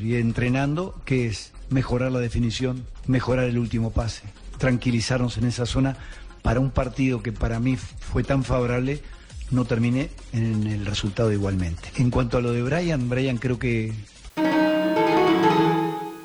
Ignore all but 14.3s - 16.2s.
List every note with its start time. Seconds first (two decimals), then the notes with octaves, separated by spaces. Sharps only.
14.37 F#2 D#4
14.44 C#4
14.51 F#2 D#4
14.67 F#2
14.82 A2
14.96 E3 A4
15.07 G#4
15.12 A2 F#4
15.27 F#2 E4
15.43 E3 A4
15.50 G#4
15.57 E3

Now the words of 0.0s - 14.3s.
Y entrenando, que es mejorar la definición, mejorar el último pase, tranquilizarnos en esa zona para un partido que para mí fue tan favorable, no termine en el resultado igualmente. En cuanto a lo de Brian, Brian creo que,